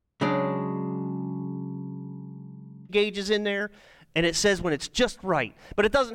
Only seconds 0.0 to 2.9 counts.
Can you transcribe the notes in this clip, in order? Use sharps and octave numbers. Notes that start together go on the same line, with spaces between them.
C#3 F#3 G#3 D4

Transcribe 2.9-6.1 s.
gauges in there, and it says when it's just right. But it doesn't